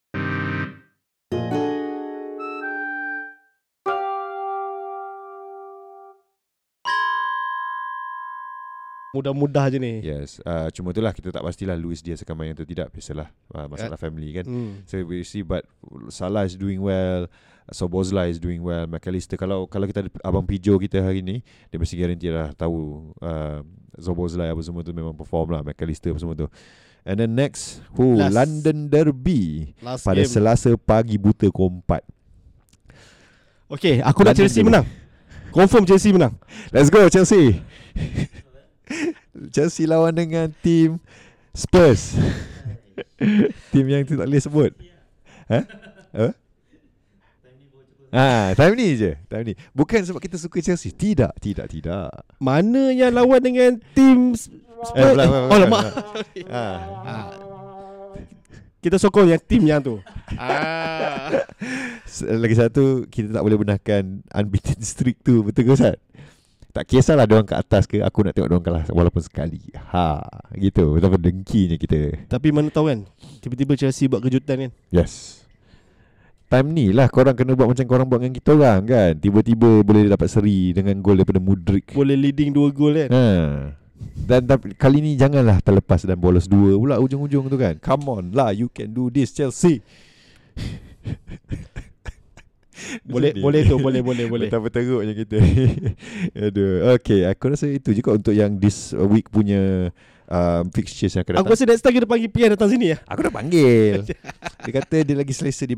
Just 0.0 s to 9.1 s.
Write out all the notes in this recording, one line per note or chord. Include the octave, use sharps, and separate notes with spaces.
G2 C3 D#3
A#2 F3 G#4 D#5
D4 F#4 G#4 A4 D#5 F#5
E6
G5
G4 F5
B5 C6 G#6 A#6 G7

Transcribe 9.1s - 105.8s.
Mudah-mudah je ni. Yes. Uh, Cuma itulah Kita tak pastilah Luis dia akan main atau tidak. Biasalah. Uh, Masalah family kan. Hmm. So we see But Salah is doing well. Sobozla is doing well. McAllister Kalau kalau kita ada Abang Pijo kita hari ni Dia mesti guarantee lah Tahu uh, Sobozla apa semua tu Memang perform lah. McAllister apa semua tu. And then next who? Last. London Derby. Last Pada game. Selasa pagi buta keempat Okay aku nak London Chelsea Derby. menang Confirm Chelsea menang. Let's go Chelsea. Chelsea lawan dengan tim Spurs. Tim yang tu tak boleh sebut. Ha? Apa? Ah, time ni je. Time ni. Bukan sebab kita suka Chelsea. Tidak Tidak Tidak. Mana yang lawan dengan tim Spurs? Eh, belah, belah, Oh belah, lama ah. Kita sokong yang tim yang tu. Ah. Lagi satu Kita tak boleh benarkan Unbeaten streak tu. Betul ke Ustaz? Tak kisahlah diorang kat atas ke Aku nak tengok diorang kalah Walaupun sekali. Ha Gitu. Betapa dengkinya kita. Tapi mana tahu kan Tiba-tiba Chelsea buat kejutan kan? Yes. Time ni lah Korang kena buat macam korang buat dengan kita orang kan. Tiba-tiba boleh dapat seri Dengan gol daripada Mudrik. Boleh leading dua gol kan? Ha. Dan tapi, kali ni janganlah terlepas dan bolos dua pula ujung-ujung tu kan. Come on lah You can do this Chelsea. Boleh boleh tu boleh boleh boleh. Betapa teruknya kita. Aduh Okay aku rasa itu kot Untuk yang this week punya um, Fixtures yang akan Aku datang. rasa next time kita panggil Pian datang sini ya? Aku dah panggil. Dia kata dia lagi selesa di